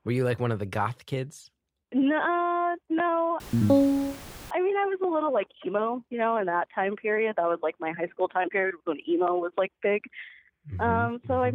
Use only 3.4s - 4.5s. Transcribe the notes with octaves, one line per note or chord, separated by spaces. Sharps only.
A#2
G#2
C#4